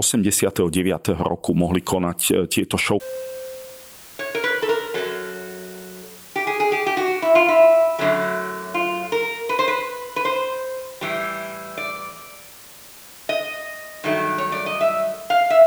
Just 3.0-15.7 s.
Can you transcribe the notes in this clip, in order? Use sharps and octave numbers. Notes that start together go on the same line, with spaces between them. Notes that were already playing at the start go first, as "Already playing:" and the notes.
Already playing: C5
C#5
A#4
B4
A4
A#4
F#2 C#3 F#3 A4
G4
G#4
G#4
G4
G4
F#4
E4
F4
E4
F#2 D3 F#3 A3
F4
A#4
B4
C5
B4
B4
C5
A2 E3 G3
D5
D#5
G2 D#3 F#3 A3
C#5
D5
D#5
E5
F5
E5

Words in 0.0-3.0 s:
89. roku mohli konať e, tieto show,